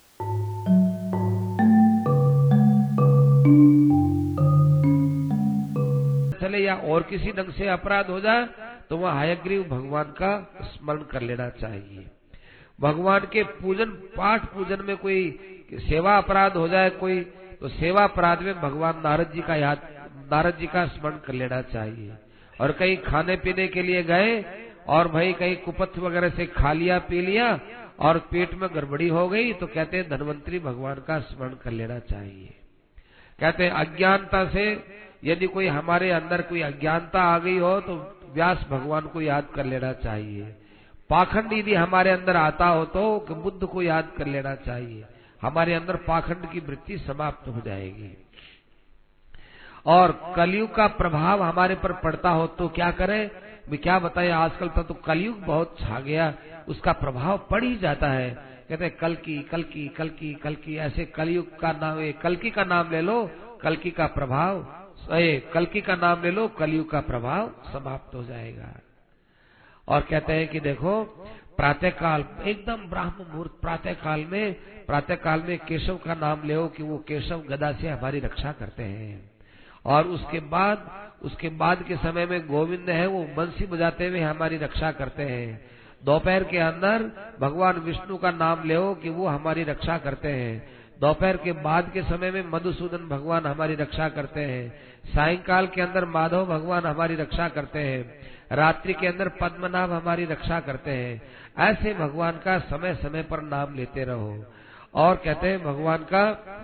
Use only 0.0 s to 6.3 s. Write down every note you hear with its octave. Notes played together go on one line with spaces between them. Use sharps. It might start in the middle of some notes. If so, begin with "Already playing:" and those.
G#2
F#3
G#2
A3
C#3
G#3
C#3
D4
F#2
D3
C#4
G#3
C#3